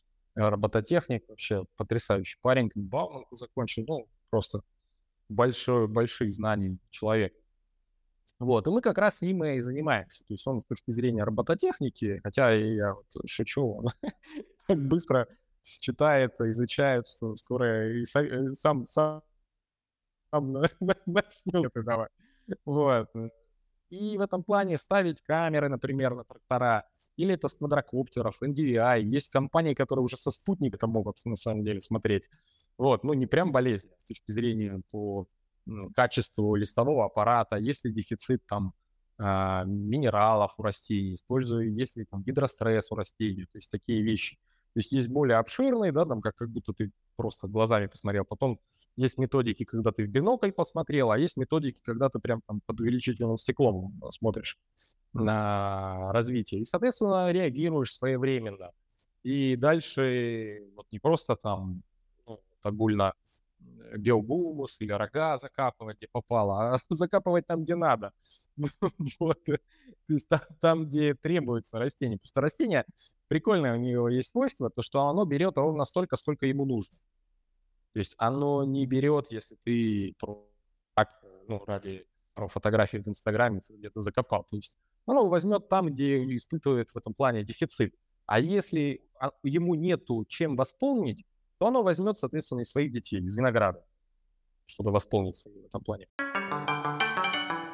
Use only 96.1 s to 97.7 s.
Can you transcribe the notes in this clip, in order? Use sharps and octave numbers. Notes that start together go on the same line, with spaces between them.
C#4
G3 C#5
D3
D3 G5
D3
A3 G5
F#3
G5
D4 F#5
E3